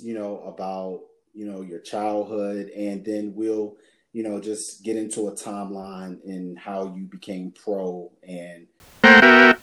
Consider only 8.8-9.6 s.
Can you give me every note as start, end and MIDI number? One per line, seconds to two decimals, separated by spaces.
9.04 9.20 57
9.04 9.20 58
9.04 9.20 72
9.04 9.20 78
9.04 9.20 79
9.04 9.20 82
9.22 9.51 59
9.22 9.51 66
9.22 9.51 70
9.22 9.51 76
9.22 9.51 79